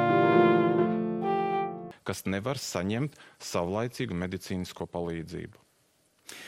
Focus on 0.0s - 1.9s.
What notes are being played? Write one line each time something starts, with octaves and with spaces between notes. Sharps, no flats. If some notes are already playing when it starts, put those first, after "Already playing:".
Already playing: A#2 D3 F4
E3 G3
A#3
F3 A3
F3 A3
G4